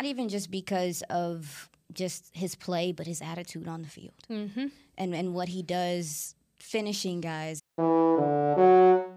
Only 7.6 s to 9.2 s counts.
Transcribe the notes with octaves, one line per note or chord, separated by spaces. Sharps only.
E3
D3
F#3